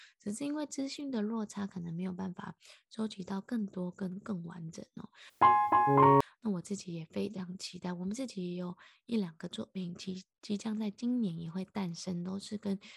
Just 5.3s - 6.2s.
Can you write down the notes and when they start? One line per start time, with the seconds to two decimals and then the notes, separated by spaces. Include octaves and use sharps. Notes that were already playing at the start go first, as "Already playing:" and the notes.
5.41 G#5 C6
5.72 G#5 C6
5.88 C#3
5.97 C6
6.02 A#5 C#6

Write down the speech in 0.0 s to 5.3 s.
只是因为资讯的落差，可能没有办法收集到更多、跟更完整哦。